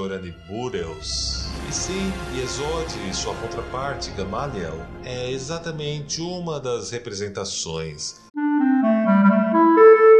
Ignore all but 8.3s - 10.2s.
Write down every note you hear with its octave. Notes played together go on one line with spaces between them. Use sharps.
D4
C4
A3
G3
G3
A3
E4
A4
A4